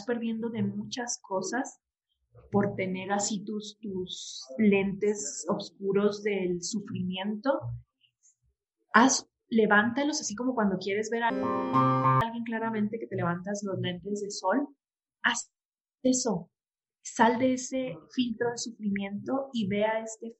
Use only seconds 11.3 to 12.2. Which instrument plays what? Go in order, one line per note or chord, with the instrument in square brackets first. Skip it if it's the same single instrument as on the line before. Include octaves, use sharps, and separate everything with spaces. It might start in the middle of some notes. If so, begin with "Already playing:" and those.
Already playing: [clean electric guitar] G3 [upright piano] G#3 C4
[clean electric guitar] A#2
[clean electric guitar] C3 [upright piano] C4
[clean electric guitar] C3